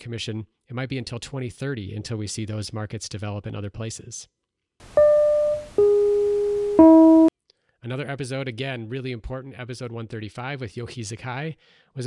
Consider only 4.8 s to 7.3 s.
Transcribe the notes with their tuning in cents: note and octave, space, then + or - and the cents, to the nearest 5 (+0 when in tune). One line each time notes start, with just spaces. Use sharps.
D5 +25
G#4 -20
E4 -40